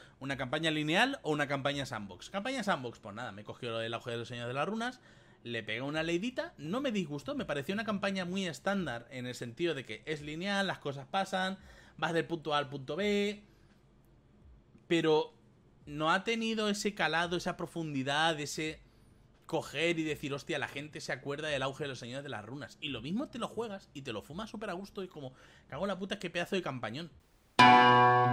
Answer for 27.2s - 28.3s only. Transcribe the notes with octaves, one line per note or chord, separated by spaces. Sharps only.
B2